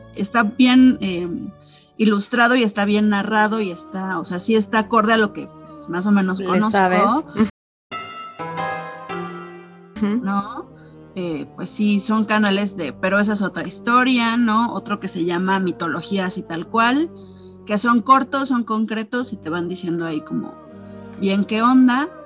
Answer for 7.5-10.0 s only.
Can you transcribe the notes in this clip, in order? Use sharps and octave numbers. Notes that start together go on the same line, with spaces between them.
E5 F5
E3
C5 D#5 G5 G#5 C6
F3 F4 G4 E5